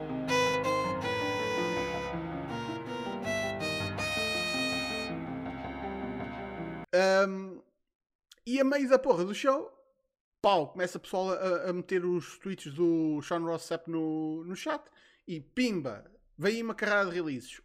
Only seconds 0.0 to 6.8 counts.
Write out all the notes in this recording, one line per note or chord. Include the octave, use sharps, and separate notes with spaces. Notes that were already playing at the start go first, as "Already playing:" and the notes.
Already playing: C2 D#3 G#3
C3
G#1 B4
G#1
D#3 C5
F#2
A2 B4
D4
A3
F3
C#2
C#2
E3
C#3
A#2 A#4
E4
B3 A#4
G3
G1 E5
G3
D#3 D#5
G2
C#2 D#5
A3
F3
C3
C#2
A3
E3
C3
C#2
C#2
G3
B2
C#2
G3
E3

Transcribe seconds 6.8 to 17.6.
Um, e a meio da porra do show, pau, começa o pessoal a, a meter os tweets do Sean Ross Sapp no, no chat. E pimba, veio uma carrada de releases.